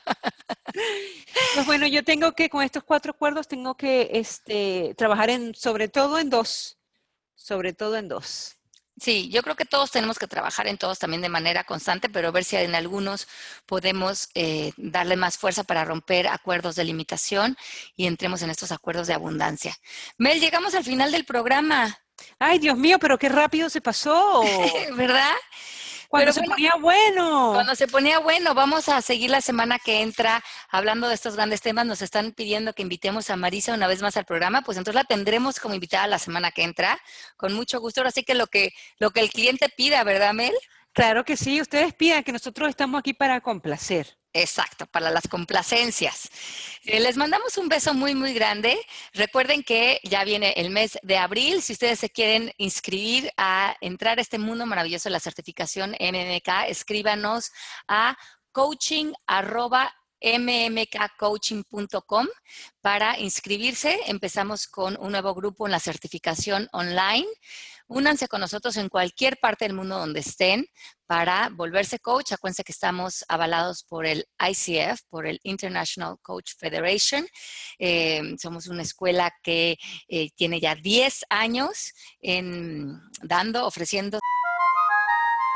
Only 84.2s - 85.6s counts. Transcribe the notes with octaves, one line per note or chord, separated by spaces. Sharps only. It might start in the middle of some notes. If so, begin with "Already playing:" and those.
B5
F5
C6
D#6
G#5
A#5
C6